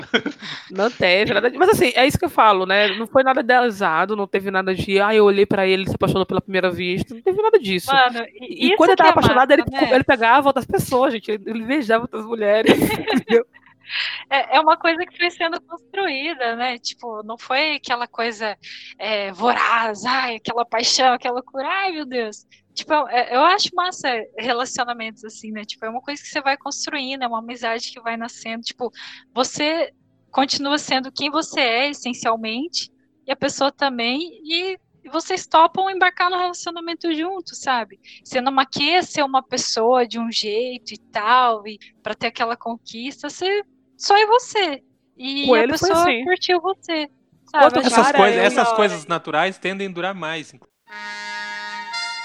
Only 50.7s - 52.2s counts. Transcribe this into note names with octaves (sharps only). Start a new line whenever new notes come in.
G#3 A#5
F5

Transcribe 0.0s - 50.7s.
Não teve nada de... Mas assim, é isso que eu falo, né? Não foi nada idealizado, não teve nada de, ah, eu olhei pra ele e se apaixonou pela primeira vista. Não teve nada disso. Mano, E, isso quando ele tava é apaixonado, ele, massa, né? ele pegava outras pessoas, gente. Ele ele beijava outras mulheres. entendeu? É, é uma coisa que foi sendo construída, né? Tipo, não foi aquela coisa é, voraz, ai, aquela paixão, aquela loucura, ai meu Deus. Tipo, é- eu acho massa relacionamentos assim, né? Tipo, é uma coisa que você vai construindo, é uma amizade que vai nascendo. Tipo, você continua sendo quem você é, essencialmente, e a pessoa também, e vocês topam embarcar no relacionamento juntos, sabe? Você não maquia ser uma pessoa de um jeito e tal, e para ter aquela conquista, você só é você. E Com a pessoa assim. curtiu você. Sabe? Essas, eu- essas coisas naturais tendem a durar mais.